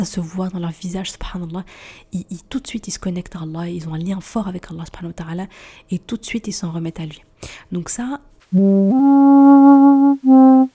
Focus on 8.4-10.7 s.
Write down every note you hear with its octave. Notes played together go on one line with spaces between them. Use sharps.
F#3
G3
C4
C#4
C4